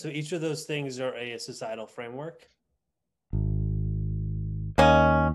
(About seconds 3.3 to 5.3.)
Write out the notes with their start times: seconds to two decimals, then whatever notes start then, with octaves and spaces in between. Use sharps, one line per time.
3.33 G#1
4.78 D#2 A#3 C#4 D#5